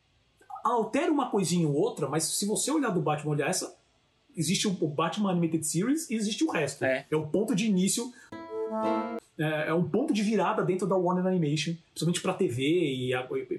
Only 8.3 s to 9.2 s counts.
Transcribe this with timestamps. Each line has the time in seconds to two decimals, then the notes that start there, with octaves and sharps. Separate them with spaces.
8.32 E4
8.50 A4
8.69 A3
8.83 A#3 E4 C5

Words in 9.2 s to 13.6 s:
é, é um ponto de virada dentro da Warner Animation, principalmente para TV e, e